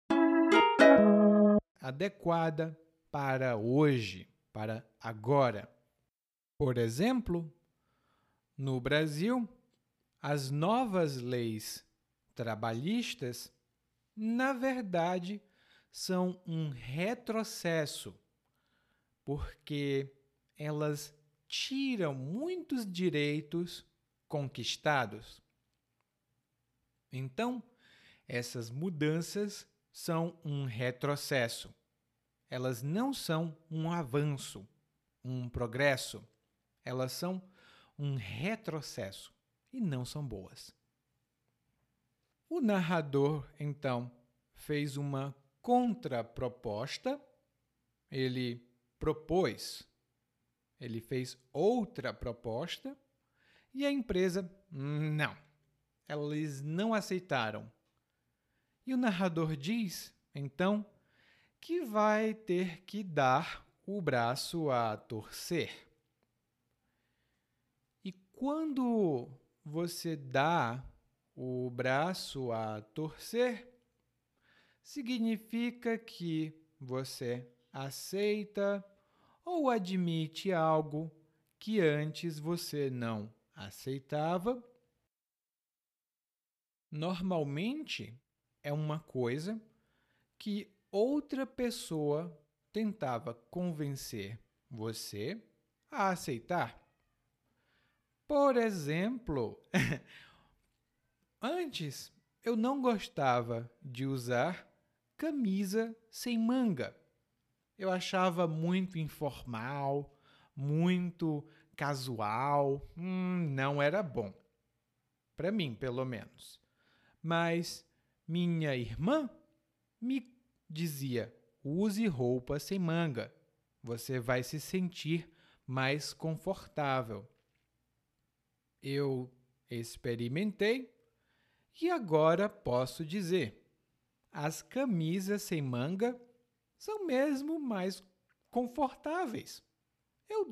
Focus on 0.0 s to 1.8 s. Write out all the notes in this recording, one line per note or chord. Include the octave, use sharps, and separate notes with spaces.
C#4 E4
G#4 A#4 A#5
C#4 E4 B4 D#5
G#3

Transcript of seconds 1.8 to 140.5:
adequada para hoje, para agora. Por exemplo, no Brasil, as novas leis trabalhistas, na verdade, são um retrocesso, porque elas tiram muitos direitos conquistados. Então, essas mudanças são um retrocesso. Elas não são um avanço, um progresso. Elas são um retrocesso e não são boas. O narrador, então, fez uma contraproposta. Ele propôs, ele fez outra proposta e a empresa, não, eles não aceitaram. E o narrador diz, então, que vai ter que dar o braço a torcer. E quando você dá o braço a torcer, significa que você aceita ou admite algo que antes você não aceitava. Normalmente é uma coisa que outra pessoa tentava convencer você a aceitar. Por exemplo, antes eu não gostava de usar camisa sem manga. Eu achava muito informal, muito casual, hum, não era bom. Para mim, pelo menos. Mas minha irmã me dizia: use roupa sem manga. Você vai se sentir mais confortável. Eu experimentei e agora posso dizer: as camisas sem manga são mesmo mais confortáveis. Eu